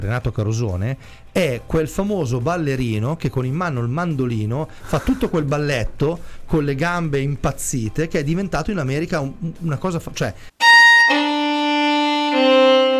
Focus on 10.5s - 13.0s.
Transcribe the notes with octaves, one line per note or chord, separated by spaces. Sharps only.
A#5
D4
C4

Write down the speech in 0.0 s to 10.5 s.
Renato Carosone, è quel famoso ballerino che con in mano il mandolino fa tutto quel balletto con le gambe impazzite che è diventato in America un- una cosa, fa- cioè